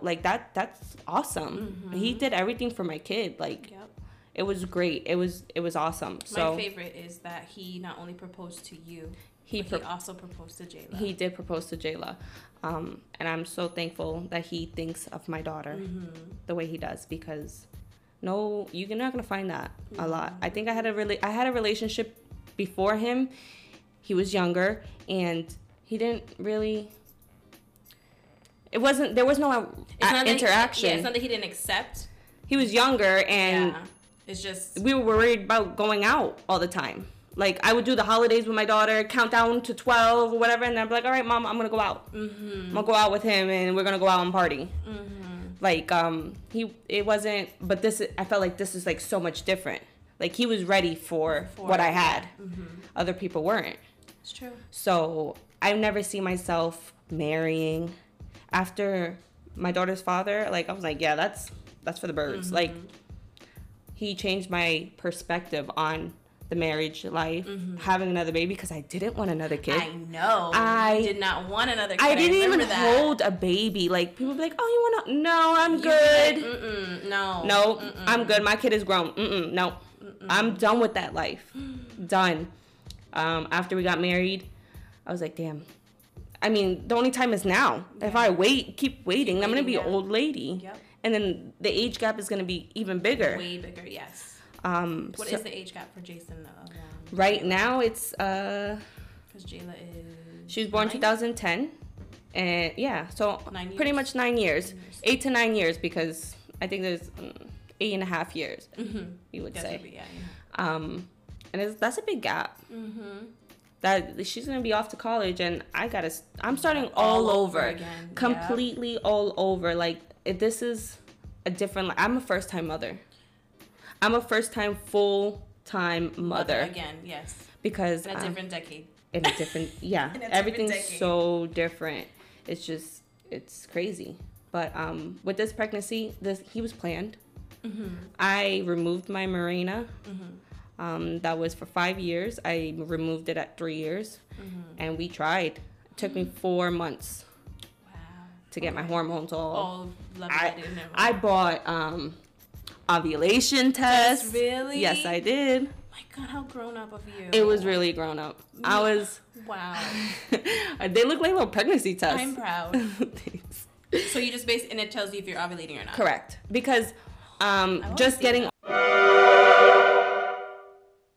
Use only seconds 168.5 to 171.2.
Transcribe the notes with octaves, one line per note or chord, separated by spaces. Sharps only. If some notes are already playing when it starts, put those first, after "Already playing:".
G4 B4 D5 D#5 F5 F#5